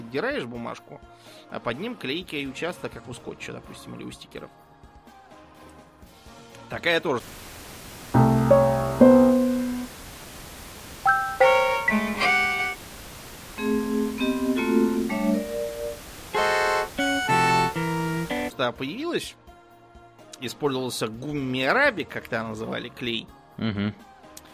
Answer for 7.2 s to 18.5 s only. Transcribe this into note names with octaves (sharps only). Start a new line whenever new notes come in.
C2 A3
C#5
B3 C5
G5 E6 G6
A#4 C5 C#5 G5 B6
G#3 A3 B6
G4 F#5
A3 C4 G#4
B3 C4 G4 D#5
A3 A#3 C4 F4 F#4 A4
G3 A3 D4 C#5 E5
A#4 D5
F#4 G#4 A4 C5 D#5
C#4 F#5
C3 F3 F#4 G4 A4 A5
E3 A#4
B3 D4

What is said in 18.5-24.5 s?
тогда появилась. Использовался гумми арабик, как то называли, клей. Угу.